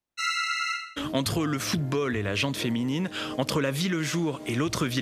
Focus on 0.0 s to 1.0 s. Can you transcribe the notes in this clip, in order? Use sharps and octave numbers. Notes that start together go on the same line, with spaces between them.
E6 F6 B6 C7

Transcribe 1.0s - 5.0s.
entre le football et la jante féminine, entre la vie le jour et l'autre vie